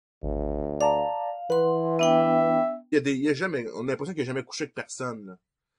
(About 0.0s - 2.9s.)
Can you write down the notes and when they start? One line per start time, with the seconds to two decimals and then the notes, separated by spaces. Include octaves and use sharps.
0.23 G#1 D2
0.81 D5 F5 A5 A#5
1.50 E3 B4 F#5 C6
1.99 B3 D4 E5 G5